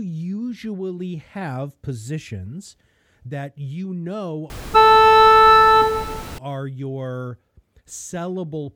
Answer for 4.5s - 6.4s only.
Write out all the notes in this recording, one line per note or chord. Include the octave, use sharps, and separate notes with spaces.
A4 E6